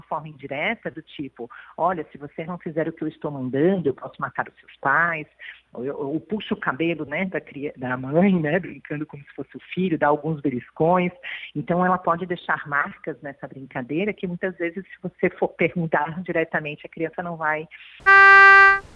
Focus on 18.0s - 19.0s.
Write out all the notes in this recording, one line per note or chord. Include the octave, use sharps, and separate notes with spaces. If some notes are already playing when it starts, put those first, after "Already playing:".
G4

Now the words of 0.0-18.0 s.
forma indireta, do tipo, olha, se você não fizer o que eu estou mandando, eu posso matar os seus pais, ou, ou puxa o cabelo, né, da, da mãe, né, brincando como se fosse o filho, dá alguns beliscões. Então, ela pode deixar marcas nessa brincadeira que muitas vezes, se você for perguntar diretamente, a criança não vai